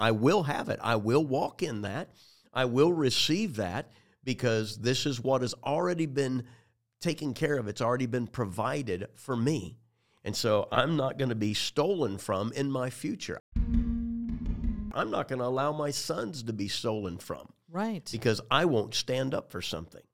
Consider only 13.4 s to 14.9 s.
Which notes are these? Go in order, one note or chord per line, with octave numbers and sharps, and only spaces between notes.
A#3
A#3
A#3
A#3
G#3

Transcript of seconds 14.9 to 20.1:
I'm not going to allow my sons to be stolen from right. because I won't stand up for something.